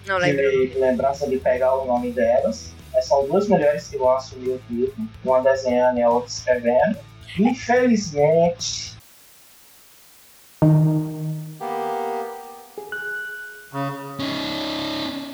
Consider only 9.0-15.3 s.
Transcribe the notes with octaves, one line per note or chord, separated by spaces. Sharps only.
D#3
A#3 B3 G4
G#4
F#6
C#3
C#4 D#4